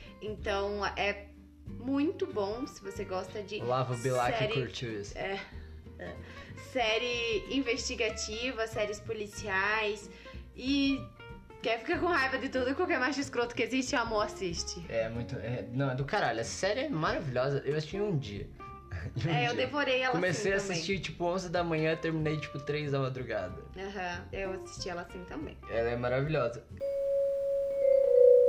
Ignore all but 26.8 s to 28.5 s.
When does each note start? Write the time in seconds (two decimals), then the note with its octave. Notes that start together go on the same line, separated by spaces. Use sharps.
26.81 C#5
27.71 C#5
27.82 C5
27.92 C5
28.04 B4
28.16 B4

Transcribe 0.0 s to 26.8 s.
Então é muito bom se você gosta de Olavo Bilac série, curtiu isso. Série investigativa, séries policiais e quer ficar com raiva de tudo e qualquer macho escroto que existe, amor, assiste. É muito. é- não, é do caralho. A série é maravilhosa. Eu assisti em um dia. Um É, eu dia. devorei ela Comecei a assim assistir tipo 11 da manhã, terminei tipo 3 da madrugada. também. Aham, eu assisti ela assim também. Ela é maravilhosa.